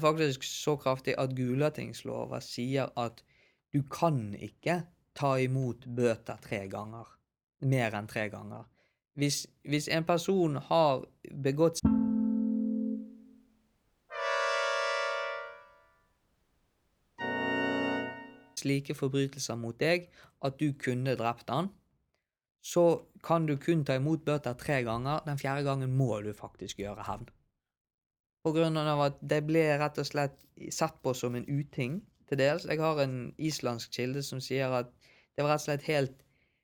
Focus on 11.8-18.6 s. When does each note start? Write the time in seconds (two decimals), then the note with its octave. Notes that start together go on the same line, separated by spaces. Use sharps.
11.85 A3 C4
14.12 A#4 B4 C#5 D5 E5
17.20 F#2 B2 A3 C#4 F#5 A#5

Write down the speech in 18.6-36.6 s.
slike forbrytelser mot deg at du kunne drept han, så kan du kun ta imot bøter tre ganger. Den fjerde gangen må du faktisk gjøre hevn. Av at det ble rett og slett sett på som en uting til dels. Jeg har en islandsk kilde som sier at det var rett og slett helt